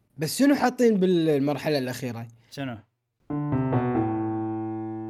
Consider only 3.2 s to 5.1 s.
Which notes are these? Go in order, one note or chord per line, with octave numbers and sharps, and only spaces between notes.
D3
C3
B2
A2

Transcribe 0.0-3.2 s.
بس شنو حاطين بالمرحلة الأخيرة؟ شنو؟